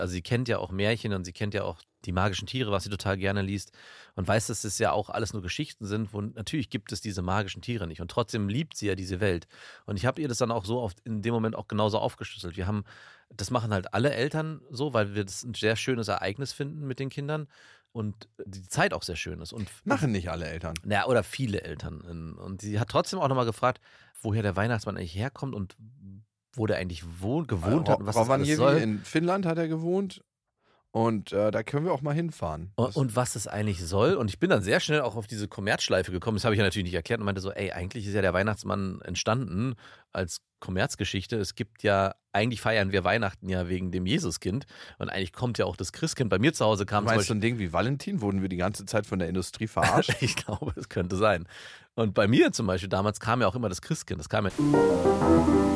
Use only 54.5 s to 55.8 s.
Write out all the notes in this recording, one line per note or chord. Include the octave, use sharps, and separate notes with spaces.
D3
G3 A#4
F2
G3 G4
E2 E4
E2
D4
G3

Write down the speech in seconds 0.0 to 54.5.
Also sie kennt ja auch Märchen und sie kennt ja auch die magischen Tiere, was sie total gerne liest und weiß, dass es ja auch alles nur Geschichten sind, wo natürlich gibt es diese magischen Tiere nicht und trotzdem liebt sie ja diese Welt. Und ich habe ihr das dann auch so oft in dem Moment auch genauso aufgeschlüsselt. Wir haben, das machen halt alle Eltern so, weil wir das ein sehr schönes Ereignis finden mit den Kindern und die Zeit auch sehr schön ist. Und Machen nicht alle Eltern. ja, oder viele Eltern. Und sie hat trotzdem auch nochmal gefragt, woher der Weihnachtsmann eigentlich herkommt und wo der eigentlich wohnt, gewohnt hat und was das alles soll. in Finnland hat er gewohnt und äh, da können wir auch mal hinfahren. Und, und was das eigentlich soll. Und ich bin dann sehr schnell auch auf diese Kommerzschleife gekommen. Das habe ich ja natürlich nicht erklärt und meinte so, ey, eigentlich ist ja der Weihnachtsmann entstanden als Kommerzgeschichte. Es gibt ja, eigentlich feiern wir Weihnachten ja wegen dem Jesuskind. Und eigentlich kommt ja auch das Christkind. Bei mir zu Hause kam zum Meinst du Beispiel ein Ding wie Valentin? Wurden wir die ganze Zeit von der Industrie verarscht? Ich glaube, es könnte sein. Und bei mir zum Beispiel, damals kam ja auch immer das Christkind, das kam ja